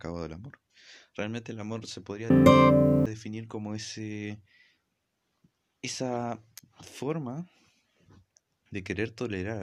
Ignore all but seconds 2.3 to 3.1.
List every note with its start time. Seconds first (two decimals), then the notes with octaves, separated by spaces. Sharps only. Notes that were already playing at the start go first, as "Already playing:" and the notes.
Already playing: F2 D3 G3 C4
2.46 C5 D5